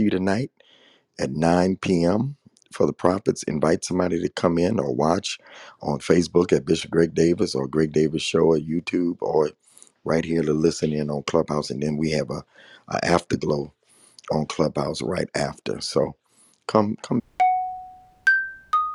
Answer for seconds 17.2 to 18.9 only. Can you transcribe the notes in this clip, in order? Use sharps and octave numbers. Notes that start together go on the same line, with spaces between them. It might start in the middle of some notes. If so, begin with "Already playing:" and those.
F#5
G6
D#6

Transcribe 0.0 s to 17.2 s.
you tonight at 9 p.m. for the prophets. Invite somebody to come in or watch on Facebook at Bishop Greg Davis or Greg Davis Show or YouTube or right here to listen in on Clubhouse. And then we have a, a afterglow on Clubhouse right after. So come come